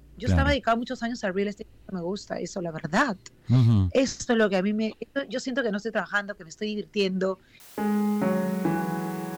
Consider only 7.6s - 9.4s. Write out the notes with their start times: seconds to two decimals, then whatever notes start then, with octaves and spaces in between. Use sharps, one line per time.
7.78 G#3
8.22 F#3
8.65 E3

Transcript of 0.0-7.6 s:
Yo Claro. estaba dedicado muchos años al real estate, me gusta eso, la verdad. Esto es lo que a mí me... Yo siento que no estoy trabajando, que me estoy divirtiendo.